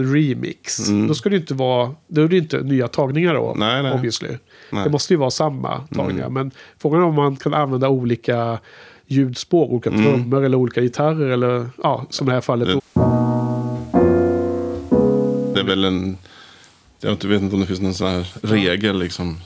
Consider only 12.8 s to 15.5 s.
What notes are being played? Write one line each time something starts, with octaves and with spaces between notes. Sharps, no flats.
B2 A#3 D#4
F#2 F3 B3 F4
C#3 G#3 B3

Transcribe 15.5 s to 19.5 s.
Det, det är väl en... Jag vet inte- vet inte om det finns någon sån här regel liksom.